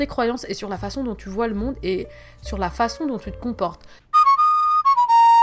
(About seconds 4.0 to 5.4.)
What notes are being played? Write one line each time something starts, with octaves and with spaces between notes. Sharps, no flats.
D#6
C#6
D#6
C#6
B5
A#5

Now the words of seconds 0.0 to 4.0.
croyances et sur la façon dont tu vois le monde et sur la façon dont tu te comportes.